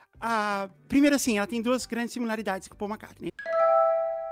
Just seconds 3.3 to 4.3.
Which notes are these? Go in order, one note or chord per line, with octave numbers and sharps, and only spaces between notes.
G#6
E5
E6
G5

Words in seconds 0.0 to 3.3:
a... Primeiro assim, ela tem duas grandes similaridades com Paul McCartney.